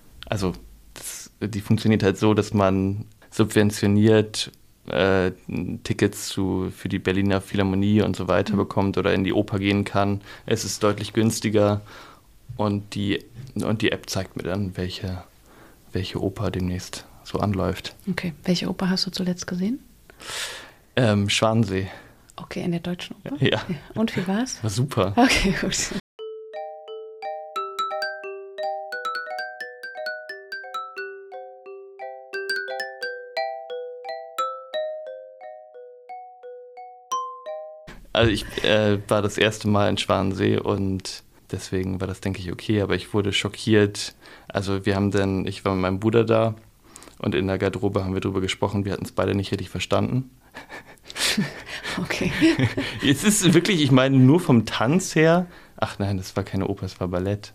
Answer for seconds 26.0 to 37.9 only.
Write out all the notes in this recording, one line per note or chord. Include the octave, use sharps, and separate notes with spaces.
A4
D#5 G5
A4
D#5 G5
G4 E6
E6
D#5 G5
G6
G4
D#5 G5
B4 F#6
E6
F#6
D#5 F#5
G6
B4 A6
G6
D#5 F#5
F#6
G4 A6
G6
C5 F#5
E6
G4 F#6
C5 F#5
G4
C5 E5 G5
G4 G6
G6
F#6
C5 E5 G5
A6
B4 G6
E5 G5
B4
E5 G5
C5 E6
D#5 F#5
C5
D#5 F#5
B4
F#5
B4
F#5
B4 C6
D#5 G5